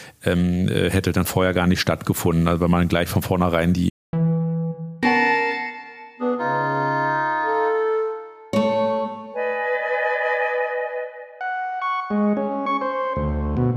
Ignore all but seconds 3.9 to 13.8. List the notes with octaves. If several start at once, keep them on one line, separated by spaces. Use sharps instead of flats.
E3
B3 C#4 A#4 F#5 A5 A#6 C7 C#7
B3 D4 G#4
C#3 D#4 F4
A4
A3 C#5
B4 D5 D#5 G#5
F#5
C#6
G#3
C#4
C#6
C5
D2
B2